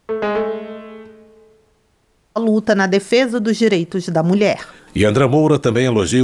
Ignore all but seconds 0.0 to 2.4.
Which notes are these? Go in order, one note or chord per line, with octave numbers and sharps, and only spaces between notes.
A3
G#3
A3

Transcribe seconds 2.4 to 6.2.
luta na defesa dos direitos da mulher. E André Moura também elogia